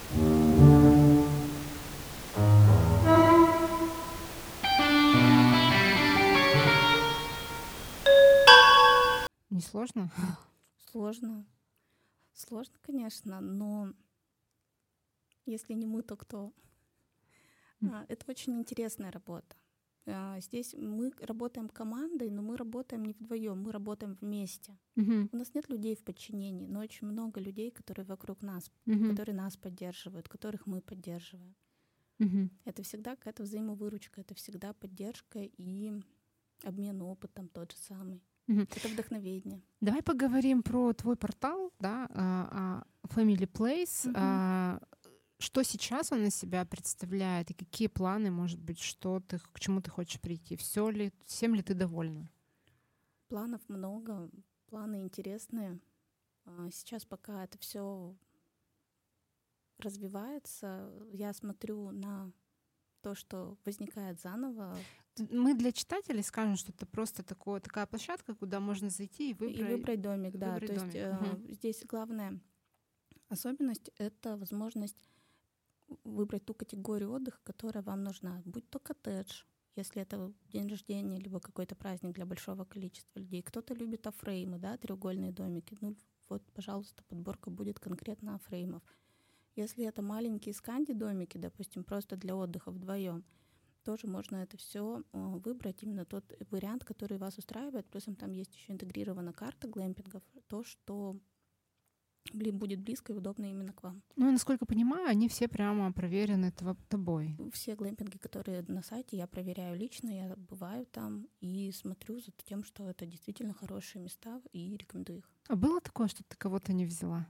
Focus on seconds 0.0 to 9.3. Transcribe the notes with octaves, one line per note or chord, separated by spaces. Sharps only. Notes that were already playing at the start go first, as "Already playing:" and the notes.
D#2
D3
G#2
E2
E4
G5
D4
B2
E4
G3
D4
G4
C#5
D3
A#4
C#5
B4 A5 B5 C#6 G6 G#6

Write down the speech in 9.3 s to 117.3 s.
Не сложно? Сложно. Сложно, конечно, но если не мы, то кто? Mm. Это очень интересная работа. А, здесь мы работаем командой, но мы работаем не вдвоем, мы работаем вместе. Uh-huh. У нас нет людей в подчинении, но очень много людей, которые вокруг нас, uh-huh. которые нас поддерживают, которых мы поддерживаем. Uh-huh. Это всегда какая-то взаимовыручка, это всегда поддержка и обмен опытом тот же самый. Uh-huh. Это вдохновение. Давай поговорим про твой портал, да, а, а, Family Place. Uh-huh что сейчас он из себя представляет и какие планы, может быть, что ты, к чему ты хочешь прийти? Все ли, всем ли ты довольна? Планов много, планы интересные. А, сейчас пока это все развивается, я смотрю на то, что возникает заново. Мы для читателей скажем, что это просто такое, такая площадка, куда можно зайти и выбрать, и выбрать домик. Да, выбрать то домик. есть угу. э, здесь главная особенность— это возможность выбрать ту категорию отдыха, которая вам нужна. Будь то коттедж, если это день рождения, либо какой-то праздник для большого количества людей. Кто-то любит афреймы, да, треугольные домики. Ну вот, пожалуйста, подборка будет конкретно афреймов. Если это маленькие сканди-домики, допустим, просто для отдыха вдвоем, тоже можно это все выбрать именно тот вариант, который вас устраивает. Плюсом там есть еще интегрирована карта глэмпингов, то, что будет близко и удобно именно к вам. Ну, насколько понимаю, они все прямо проверены тобой. Все глэмпинги, которые на сайте, я проверяю лично, я бываю там и смотрю за тем, что это действительно хорошие места и рекомендую их. А было такое, что ты кого-то не взяла?